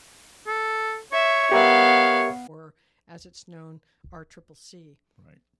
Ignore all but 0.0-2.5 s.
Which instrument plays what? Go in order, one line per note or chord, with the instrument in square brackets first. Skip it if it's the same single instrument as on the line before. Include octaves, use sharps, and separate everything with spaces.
[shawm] A4
[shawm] C#5 [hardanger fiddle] E5
[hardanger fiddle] B3 F5 [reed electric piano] G4 A#4 E5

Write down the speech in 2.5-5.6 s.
or as it's known, RCCC. Right.